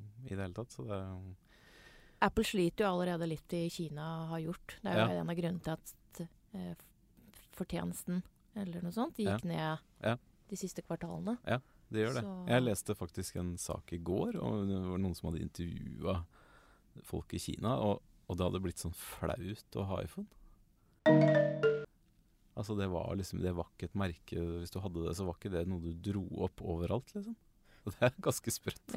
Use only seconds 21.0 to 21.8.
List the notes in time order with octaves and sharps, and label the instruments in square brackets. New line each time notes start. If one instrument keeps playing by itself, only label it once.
[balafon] D3 G3 A#3 D#4 D#5
E5
D#5
D5
A4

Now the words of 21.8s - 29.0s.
Altså det var liksom Det var ikke et merke Hvis du hadde det, så var ikke det noe du dro opp overalt, liksom. Og det er ganske sprøtt.